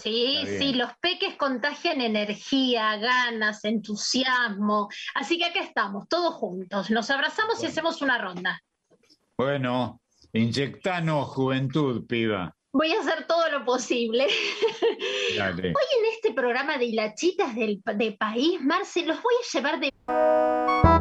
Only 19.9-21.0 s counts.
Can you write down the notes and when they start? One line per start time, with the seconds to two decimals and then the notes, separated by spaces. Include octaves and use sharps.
20.08 B3 D#4
20.68 C#6
20.83 E2 G3 E4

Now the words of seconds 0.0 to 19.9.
Sí, sí, los peques contagian energía, ganas, entusiasmo. Así que acá estamos, todos juntos. Nos abrazamos y hacemos una ronda. Bueno, inyectanos juventud, piba. Voy a hacer todo lo posible. Hoy en este programa de hilachitas del de país, Marce, los voy a llevar de